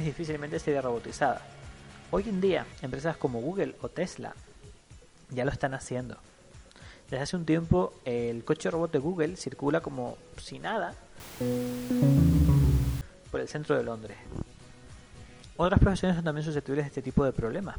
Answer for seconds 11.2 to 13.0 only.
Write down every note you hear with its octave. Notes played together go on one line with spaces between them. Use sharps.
B2 B3
B3
C#3 C#4
E2 E3
D2 D3
C#2 C#3
B1 B2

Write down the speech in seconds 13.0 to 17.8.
por el centro de Londres. Otras profesiones son también susceptibles de este tipo de problemas.